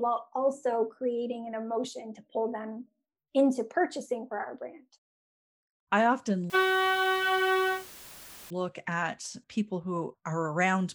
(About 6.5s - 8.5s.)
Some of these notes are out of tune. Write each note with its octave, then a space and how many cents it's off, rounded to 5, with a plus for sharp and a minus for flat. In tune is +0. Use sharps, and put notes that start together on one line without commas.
F#4 +35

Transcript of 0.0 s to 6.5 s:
while also creating an emotion to pull them into purchasing for our brand I often